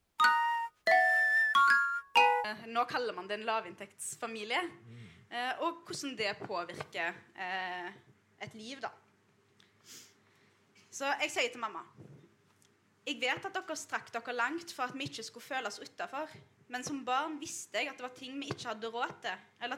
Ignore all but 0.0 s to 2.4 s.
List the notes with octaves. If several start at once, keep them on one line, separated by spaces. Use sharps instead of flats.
A#5 D#6 F#6
E5 F#5 A6
C#6 F6
F#6 G#6
B4 G#5 A#5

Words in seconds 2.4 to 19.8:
Nå kaller man det en lavinntektsfamilie. Eh, og hvordan det påvirker eh, et liv, da. Så jeg sier til mamma Jeg vet at dere strakk dere langt for at vi ikke skulle føle oss utafor. Men som barn visste jeg at det var ting vi ikke hadde råd til, eller